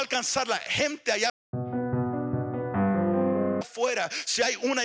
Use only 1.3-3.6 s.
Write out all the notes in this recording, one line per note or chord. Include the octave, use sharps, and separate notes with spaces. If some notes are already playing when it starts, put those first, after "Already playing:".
B2
B3
B2
D4
B2
B3
G2
F3
C4
G#3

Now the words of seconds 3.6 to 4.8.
afuera si hay una